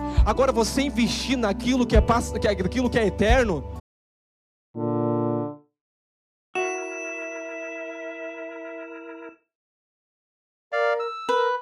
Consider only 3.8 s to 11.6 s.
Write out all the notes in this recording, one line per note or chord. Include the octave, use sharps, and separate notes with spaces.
A#2 D3
E4 F#4 A#4 E5 E7
A#4 D5 F5
E6
A#4 B4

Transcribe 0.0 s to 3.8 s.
Agora você investir naquilo que é, aquilo que é eterno,